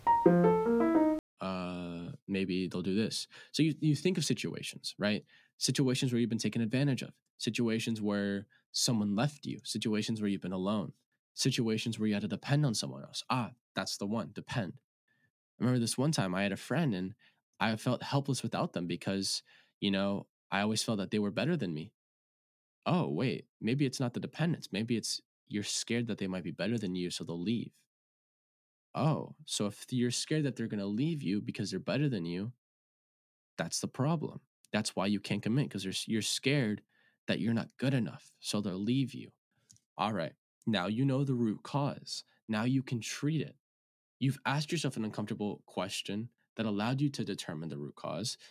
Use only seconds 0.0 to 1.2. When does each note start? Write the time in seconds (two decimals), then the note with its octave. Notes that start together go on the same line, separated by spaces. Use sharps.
0.07 A#5
0.26 F3
0.44 A4
0.66 A#3
0.80 E4
0.95 D#4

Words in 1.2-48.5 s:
Uh maybe they'll do this. So you, you think of situations right situations where you've been taken advantage of situations where someone left you situations where you've been alone situations where you had to depend on someone else. Ah that's the one depend. I remember this one time i had a friend and i felt helpless without them because you know i always felt that they were better than me. Oh wait maybe it's not the dependence. Maybe it's you're scared that they might be better than you so they'll leave. Oh, so if you're scared that they're going to leave you because they're better than you, that's the problem. That's why you can't commit because you're scared that you're not good enough. So they'll leave you. All right. Now you know the root cause. Now you can treat it. You've asked yourself an uncomfortable question that allowed you to determine the root cause.